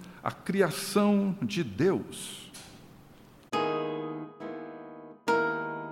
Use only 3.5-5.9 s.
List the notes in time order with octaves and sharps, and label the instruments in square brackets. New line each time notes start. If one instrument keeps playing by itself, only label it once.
[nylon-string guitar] D#2 D#3 G#3 B3 E4 [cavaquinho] G#4
[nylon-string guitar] D#2 D#3 G#3 B3 E4
[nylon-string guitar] D#2 D#3 G#3 B3 E4 [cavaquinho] A#4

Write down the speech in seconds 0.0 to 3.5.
a criação de Deus,